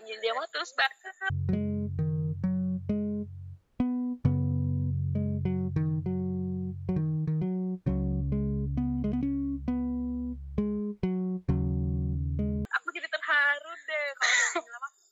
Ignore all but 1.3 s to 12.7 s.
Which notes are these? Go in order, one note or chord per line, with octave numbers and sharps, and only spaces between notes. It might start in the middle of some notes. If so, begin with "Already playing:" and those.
Already playing: F#2 C#3
F#3
G#3
D#3
F#3
G#3
B3
F#2 C#3 B3
G#3
F#3
D#3
F#3
F#3
D#3
D#3
F#3
C#2 C#3 F#3
G#3
B3
G#3
B3
C#4
B3
G#3
F#3
D#2 C#3 F#3
G#3